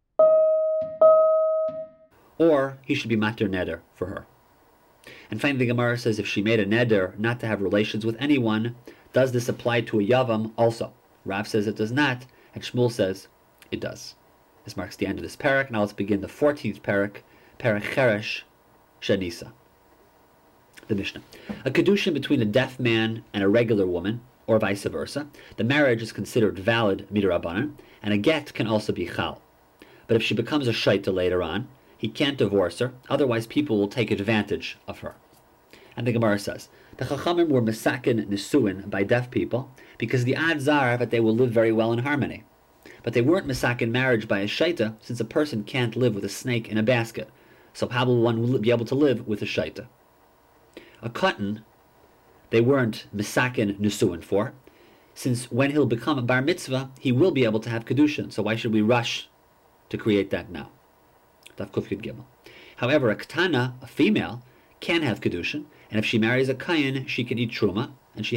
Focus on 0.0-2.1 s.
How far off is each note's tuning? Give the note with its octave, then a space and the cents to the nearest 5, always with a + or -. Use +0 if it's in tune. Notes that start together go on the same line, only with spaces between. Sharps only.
D#5 +25
D#5 +35